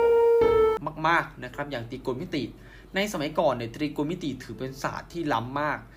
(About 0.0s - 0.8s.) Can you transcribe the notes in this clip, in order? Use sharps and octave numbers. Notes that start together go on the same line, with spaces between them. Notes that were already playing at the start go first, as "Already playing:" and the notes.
Already playing: A#4
A4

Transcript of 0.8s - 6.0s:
มากๆนะครับอย่างตรีโกณมิติในสมัยก่อนเนี่ยตรีโกณมิติถือเป็นศาสตร์ที่ล้ำมาก